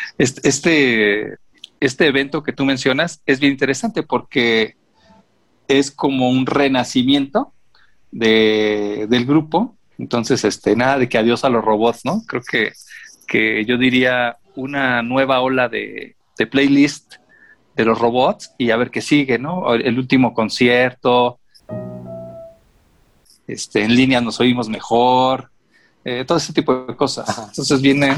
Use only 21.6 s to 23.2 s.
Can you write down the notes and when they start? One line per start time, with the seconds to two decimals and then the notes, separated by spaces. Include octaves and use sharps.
21.69 B1 B2 G3 D#5
22.06 E5
22.30 E5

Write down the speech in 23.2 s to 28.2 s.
este, en línea nos oímos mejor, eh, todo ese tipo de cosas. Ajá. Entonces vienen,